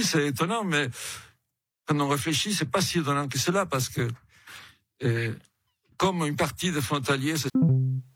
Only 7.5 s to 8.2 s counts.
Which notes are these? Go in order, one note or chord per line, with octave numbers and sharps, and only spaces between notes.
C4
E3
C3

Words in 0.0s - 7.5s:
c'est étonnant, mais quand on réfléchit, c'est pas si étonnant que cela, parce que euh, comme une partie des frontaliers se